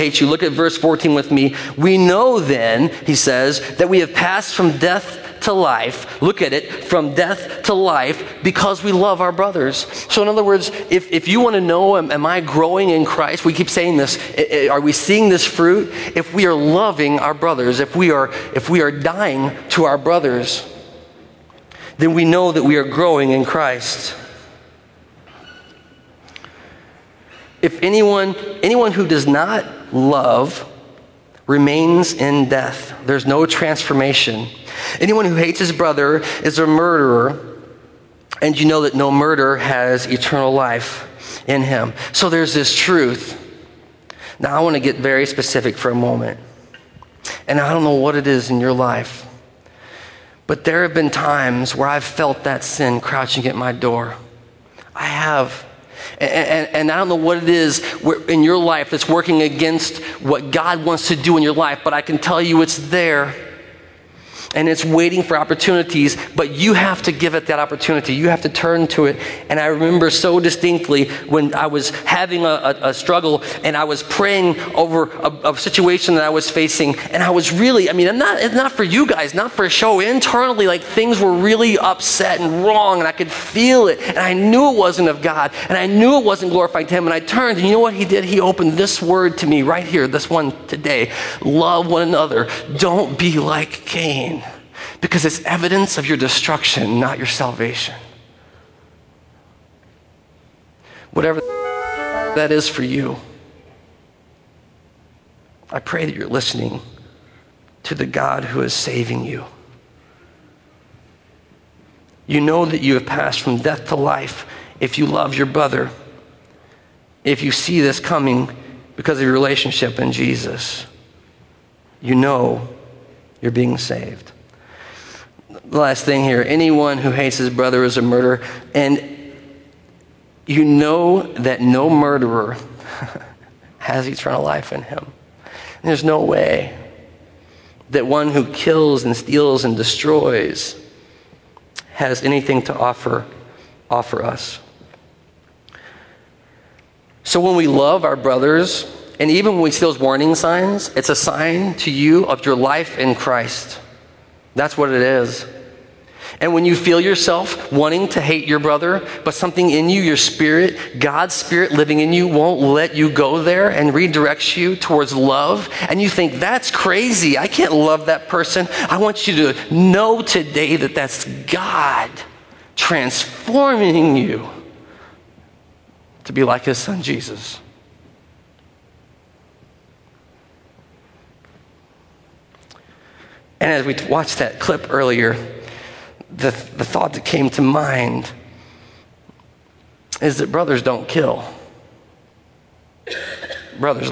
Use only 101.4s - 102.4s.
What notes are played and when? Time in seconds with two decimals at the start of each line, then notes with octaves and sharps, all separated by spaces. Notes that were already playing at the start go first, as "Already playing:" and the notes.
Already playing: B4
101.48 G#4
101.64 F#5
101.80 A4
101.97 D4
102.13 A3 E5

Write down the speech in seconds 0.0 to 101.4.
hates you. Look at verse 14 with me. We know then, he says, that we have passed from death to life. Look at it from death to life because we love our brothers. So, in other words, if, if you want to know, am, am I growing in Christ? We keep saying this. Are we seeing this fruit? If we are loving our brothers, if we are, if we are dying to our brothers, then we know that we are growing in Christ. If anyone, anyone who does not love remains in death, there's no transformation. Anyone who hates his brother is a murderer, and you know that no murderer has eternal life in him. So there's this truth. Now, I want to get very specific for a moment. And I don't know what it is in your life, but there have been times where I've felt that sin crouching at my door. I have. And, and, I don't know what it is in your life that's working against what God wants to do in your life, but I can tell you it's there. And it's waiting for opportunities, but you have to give it that opportunity. You have to turn to it. And I remember so distinctly when I was having a, a, a struggle and I was praying over a, a, situation that I was facing, and I was really, I mean, I'm not, it's not for you guys, not for a show. Internally, like things were really upset and wrong, and I could feel it, and I knew it wasn't of God, and I knew it wasn't glorifying to Him. And I turned, and you know what He did? He opened this word to me right here, this one today love one another. Don't be like Cain because it's evidence of your destruction, not your salvation. Whatever